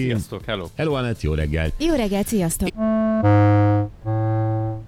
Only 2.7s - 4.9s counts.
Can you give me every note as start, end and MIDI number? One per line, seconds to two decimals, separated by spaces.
2.77 3.21 57
3.23 3.82 44
4.04 4.81 45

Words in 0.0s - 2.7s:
Sziasztok, hello. Hello, Anett, jó reggelt. Jó reggelt, sziasztok!